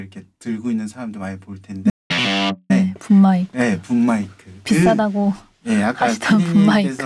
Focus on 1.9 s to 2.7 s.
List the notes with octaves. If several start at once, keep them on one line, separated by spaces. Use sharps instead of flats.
F2
B2
G2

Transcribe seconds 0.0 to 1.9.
이렇게 들고 있는 사람도 많이 볼 텐데,